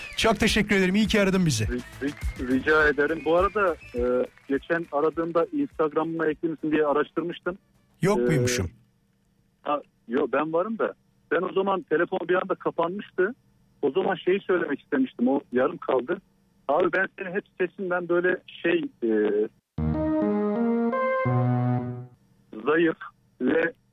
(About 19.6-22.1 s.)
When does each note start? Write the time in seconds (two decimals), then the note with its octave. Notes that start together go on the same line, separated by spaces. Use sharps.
19.78 D#2
19.94 D#4
20.22 G#3
20.56 A#3
20.92 C5
21.25 B2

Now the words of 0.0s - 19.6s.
Çok teşekkür ederim. İyi ki aradın bizi. Ri- ri- Rica ederim. Bu arada e, geçen aradığımda Instagram'ıma eklemişsin diye araştırmıştım. Yok Ee, muymuşum? Ha, yo ben varım da ben o zaman telefon bir anda kapanmıştı. o zaman şeyi söylemek istemiştim. O yarım kaldı. Abi ben seni hep sesinden böyle şey e,